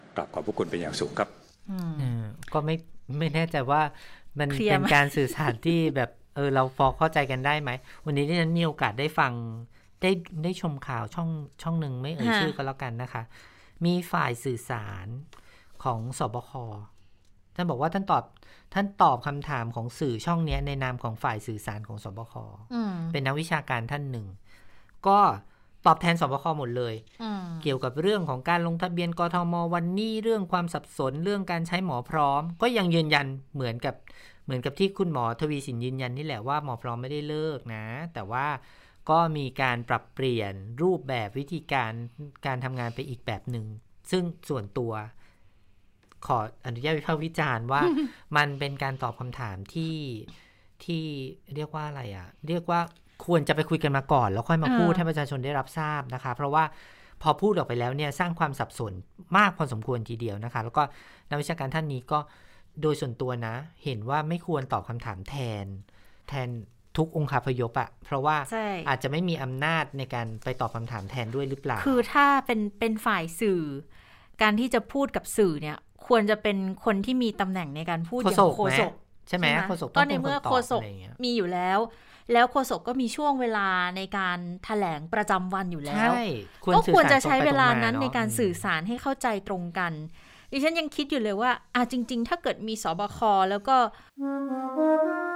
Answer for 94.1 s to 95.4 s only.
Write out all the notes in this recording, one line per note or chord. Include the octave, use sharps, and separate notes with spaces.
C#4
C4
D#4
F4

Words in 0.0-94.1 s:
กราบขอบพระคุณเป็นอย่างสูงครับอืมเออก็ไม่ไม่แน่ใจว่ามันเคลียร์เป็นไหมการสื่อสารที่แบบ เออเราพอเข้าใจกันได้ไหมวันนี้ที่ฉันมีโอกาสได้ฟังได้ได้ชมข่าวช่องช่องหนึ่งไม่เอ่ยชื่อก็แล้วกันนะคะมีฝ่ายสื่อสารของสบคท่านบอกว่าท่านตอบท่านตอบคำถามของสื่อช่องเนี้ยในนามของฝ่ายสื่อสารของสบคอืมเป็นนักวิชาการท่านหนึ่งก็ตอบแทนสบคหมดเลยอืมเกี่ยวกับเรื่องของการลงทะเบียนกทมวันนี้เรื่องความสับสนเรื่องการใช้หมอพร้อม ก็ยังยืนยันเหมือนกับเหมือนกับที่คุณหมอทวีสินยืนยันนี่แหละว่าหมอพร้อมไม่ได้เลิกนะ แต่ว่าก็มีการปรับเปลี่ยนรูปแบบวิธีการการทำงานไปอีกแบบหนึ่งซึ่งส่วนตัวขออนุญาตวิพากษ์วิจารณ์ว่ามันเป็นการตอบคำถามที่ที่เรียกว่าอะไรอะ่ะเรียกว่าควรจะไปคุยกันมาก่อน แล้วค่อยมาพูดอ่าให้ประชาชนได้รับทราบนะคะ เพราะว่าพอพูดออกไปแล้วเนี่ยสร้างความสับสนมากพอสมควรทีเดียวนะคะ แล้วก็นักวิชาการท่านนี้ก็โดยส่วนตัวนะ เห็นว่าไม่ควรตอบคำถามแทนแทนทุกองค์คาพยพอะเพราะว่าใช่อาจจะไม่มีอำนาจในการไปตอบคำถามแทนด้วยหรือเปล่า คือถ้าเป็นเป็นฝ่ายสื่อการที่จะพูดกับสื่อเนี่ยควรจะเป็นคนที่มีตำแหน่งในการพูดอย่างโฆษกโฆษกไหมใช่ไหมใช่โฆษกก็ต้องในเป็นคเมื่นอตอโฆบษกอะไรอย่างเงี้ยมีอยู่แล้วแล้วโฆษกก็มีช่วงเวลาในการแถลงประจำวันอยู่แล้วใช่ก็ควรจะสื่อสใช้ตงไปเวลาตรงมนั้นในการเะสื่อสารให้เข้าใจตรงกันดิฉันยังคิดอยู่เลยว่าอะจริง ๆ ถ้าเกิดมีสบคแล้วก็